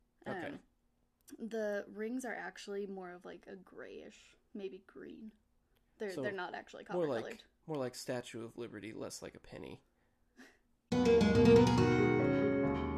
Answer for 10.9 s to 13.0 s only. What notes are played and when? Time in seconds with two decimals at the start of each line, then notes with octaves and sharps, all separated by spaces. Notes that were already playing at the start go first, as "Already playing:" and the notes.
10.92 D#2 B3
11.05 A#3
11.14 D#2
11.21 G#3
11.35 B2 A#3
11.45 A#3
11.56 B3 A#4
11.67 G#4
11.78 D#3 F#4
11.98 G#3
12.20 C#4
12.42 G#3
12.63 D#2